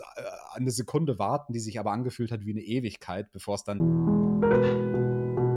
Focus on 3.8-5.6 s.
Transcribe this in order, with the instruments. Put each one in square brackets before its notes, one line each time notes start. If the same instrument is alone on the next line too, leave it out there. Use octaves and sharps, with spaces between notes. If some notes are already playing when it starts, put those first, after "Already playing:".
Already playing: [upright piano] E2 B2
G#3
A#4
B2 B4
B2
B2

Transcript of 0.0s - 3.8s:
äh, eine Sekunde warten, die sich aber angefühlt hat wie eine Ewigkeit, bevor es dann